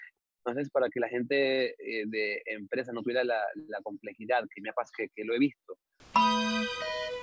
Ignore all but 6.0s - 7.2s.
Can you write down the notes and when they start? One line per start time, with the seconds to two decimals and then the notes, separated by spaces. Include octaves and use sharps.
6.16 A3 B4 B5 D#6 G6
6.82 B4 D#5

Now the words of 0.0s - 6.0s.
Entonces, para que la gente eh, de empresa no tuviera la, la, complejidad que me ha que, que, lo he visto,